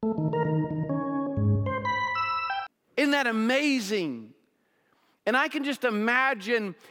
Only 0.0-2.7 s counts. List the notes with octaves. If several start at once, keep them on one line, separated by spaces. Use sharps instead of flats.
A3
D#3
A#4
D#3
D#3
C#4
G#2
C5
B5
E6
G5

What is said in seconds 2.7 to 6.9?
Isn't that amazing? And I can just imagine